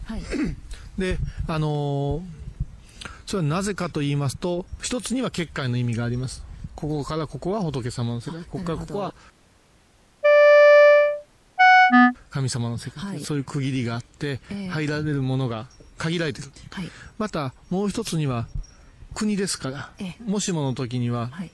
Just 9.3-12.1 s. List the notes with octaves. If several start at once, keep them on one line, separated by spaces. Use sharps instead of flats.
D5
F#5
B3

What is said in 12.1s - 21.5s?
神様の世界、はい。そういう区切りがあって、ええ。入られるものが限られてる。はい。また、もう一つには、国ですから、えもしもの時にははい。